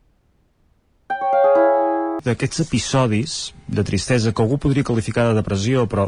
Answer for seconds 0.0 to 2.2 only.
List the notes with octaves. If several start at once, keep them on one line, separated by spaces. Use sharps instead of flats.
G5
C#5
F5
G#4
E4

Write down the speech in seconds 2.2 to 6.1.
d'aquests episodis de tristesa que algú podria qualificar de depressió però